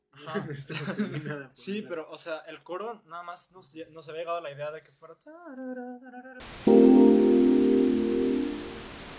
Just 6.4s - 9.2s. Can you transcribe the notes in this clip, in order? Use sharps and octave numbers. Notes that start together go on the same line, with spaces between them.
A3 C4 D4 F4 G4 A#4